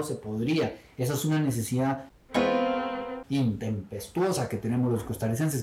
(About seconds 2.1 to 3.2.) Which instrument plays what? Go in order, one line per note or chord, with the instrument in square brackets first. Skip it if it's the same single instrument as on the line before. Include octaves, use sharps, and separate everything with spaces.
[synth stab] E2 G#3 C#6 [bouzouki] B3 F4 A#4 [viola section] C4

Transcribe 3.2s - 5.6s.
intempestuosa que tenemos los costarricenses,